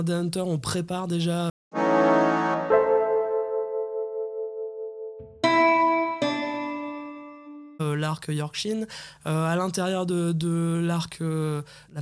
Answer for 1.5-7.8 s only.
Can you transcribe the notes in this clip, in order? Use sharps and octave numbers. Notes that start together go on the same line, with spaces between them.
E3 F#3 A3 C#4 D#4
A4 C5 E5
E4
D4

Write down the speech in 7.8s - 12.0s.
euh, l'arc Yorkshin. Euh, à l'intérieur de, l'arc la